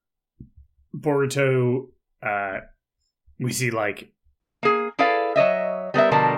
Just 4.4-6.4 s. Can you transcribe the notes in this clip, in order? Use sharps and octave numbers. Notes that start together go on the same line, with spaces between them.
A#3 G#4
E4 G#4 A4 B4 D5 F5
F#3 C#5 D#5 E5
G3 B3 A#4 E5
B2 D3 F3 G3 A#4 A5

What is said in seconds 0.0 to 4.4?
Boruto, uh, we see like,